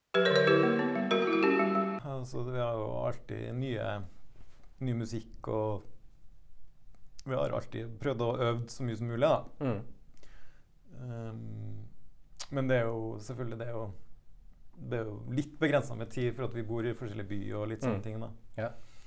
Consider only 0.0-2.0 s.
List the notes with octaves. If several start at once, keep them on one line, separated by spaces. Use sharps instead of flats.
F#3 G4 B4
A#4 C#5
D3
A#4 C#5
E4 G4 B4
A#3
B3
G3
G3 F#4 A#4
F#4
E4
F#4
C#4 G4
G3
G3